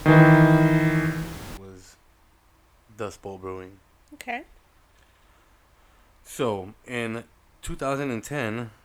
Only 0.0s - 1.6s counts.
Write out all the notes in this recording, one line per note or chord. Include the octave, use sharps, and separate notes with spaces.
D#3 E3